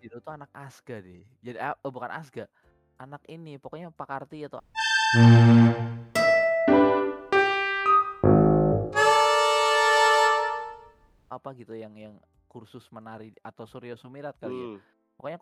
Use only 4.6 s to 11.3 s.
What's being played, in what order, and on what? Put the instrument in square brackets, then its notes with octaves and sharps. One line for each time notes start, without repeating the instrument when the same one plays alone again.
[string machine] A5 G6
A#2
[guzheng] E5
[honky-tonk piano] D4 [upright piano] G4 B4
[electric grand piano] G4
D#6
[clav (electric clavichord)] G#1
[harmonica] A4 A#4 D5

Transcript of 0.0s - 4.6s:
dia tuh anak Asga deh. Jadi oh, bukan Asga anak ini. Pokoknya Pak Karti atau